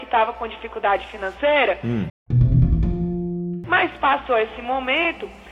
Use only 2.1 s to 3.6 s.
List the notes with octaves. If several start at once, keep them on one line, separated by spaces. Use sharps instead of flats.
B2
C3
E3
F3
E3
F3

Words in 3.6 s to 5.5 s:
mas passou esse momento